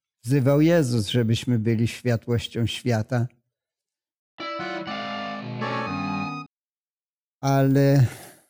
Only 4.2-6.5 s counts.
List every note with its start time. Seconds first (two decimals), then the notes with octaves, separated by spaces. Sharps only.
4.40 E4 D5
4.60 F#3 F4 D5 F#5
4.87 G#3 C4 D5 F5 F#5
5.41 B2
5.61 A3 C4 C#4 A4 C#5 D5 G#5
5.86 G2 D#3 B3 C#4 D#6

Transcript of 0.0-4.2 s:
wzywał Jezus, żebyśmy byli światłością świata.